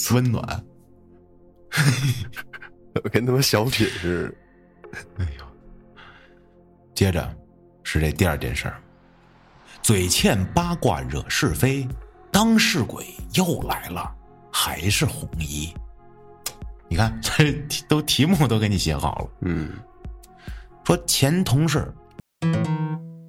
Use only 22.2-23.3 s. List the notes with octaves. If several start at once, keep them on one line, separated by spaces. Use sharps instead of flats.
E3
A2
D#3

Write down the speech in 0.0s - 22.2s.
温暖，跟他妈小品似的。哎呦，接着是这第二件事儿，嘴欠八卦惹是非，当事鬼又来了，还是红衣。你看， 这都题目都给你写好了。嗯，说前同事